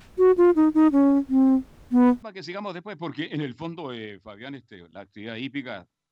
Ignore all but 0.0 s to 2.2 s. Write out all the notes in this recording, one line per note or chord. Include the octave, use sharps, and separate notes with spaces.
F#4
F4
D#4
D#4
C#4
C4
B3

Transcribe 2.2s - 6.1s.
Para que sigamos después, porque en el fondo, Fabián, este, la actividad hípica